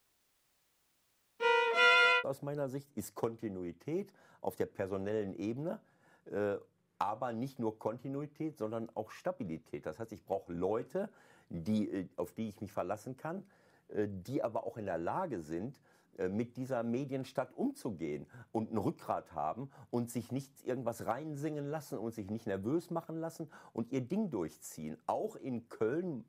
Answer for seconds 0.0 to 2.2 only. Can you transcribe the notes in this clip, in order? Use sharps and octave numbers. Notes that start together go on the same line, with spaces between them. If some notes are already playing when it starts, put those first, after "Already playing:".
A#4 B4
B4 F5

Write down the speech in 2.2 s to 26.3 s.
aus meiner Sicht, ist Kontinuität auf der personellen Ebene. Äh, Aber nicht nur Kontinuität, sondern auch Stabilität. Das heißt, ich brauche Leute, die, äh, auf die ich mich verlassen kann, äh, die aber auch in der Lage sind, äh, mit dieser Medienstadt umzugehen und ein Rückgrat haben und sich nicht irgendwas reinsingen lassen und sich nicht nervös machen lassen und ihr Ding durchziehen. Auch in Köln